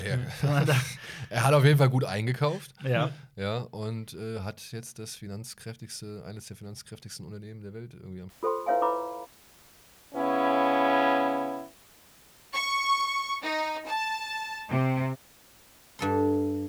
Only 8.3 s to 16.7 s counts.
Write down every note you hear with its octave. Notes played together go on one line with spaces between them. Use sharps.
F4 A4 C5 G5 C6
E4 B4 C#5 E5 F5 G#5
E4 B4 C#5 A#5 B5 D6
C#3 B3 C#4 E4
C#6
D#4
A5
C3
G2 A4 C6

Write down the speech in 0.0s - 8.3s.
Naja. er hat auf jeden Fall gut eingekauft. Ja. Ja, und äh, hat jetzt das finanzkräftigste, eines der finanzkräftigsten Unternehmen der Welt irgendwie am